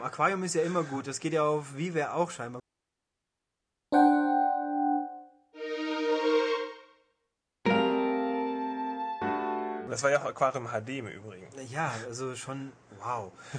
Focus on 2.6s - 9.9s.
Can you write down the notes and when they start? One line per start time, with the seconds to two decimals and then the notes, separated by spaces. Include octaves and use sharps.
3.92 D4 C5 F#5 G5
5.52 D#4 A#4
6.06 A#4 C5 C#6
7.66 G3 A3 C4 G#4 A#4 F5 A5
9.21 G2 A3 F#4